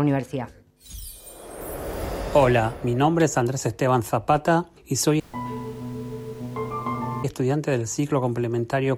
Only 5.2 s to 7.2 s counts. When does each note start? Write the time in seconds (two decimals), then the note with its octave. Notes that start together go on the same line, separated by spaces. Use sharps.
5.34 B2 B5
5.49 A3
5.64 A3
5.80 B2
5.94 A3
6.09 A3
6.25 A3
6.40 B2
6.56 A3 C6
6.71 A3 D6
6.85 B2 C6
7.01 B2 A5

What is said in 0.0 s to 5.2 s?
universidad. Hola, mi nombre es Andrés Esteban Zapata y soy